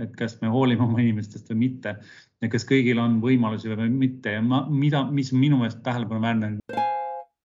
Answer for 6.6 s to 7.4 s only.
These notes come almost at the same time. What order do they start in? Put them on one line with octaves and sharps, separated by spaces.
C5 F5 G#5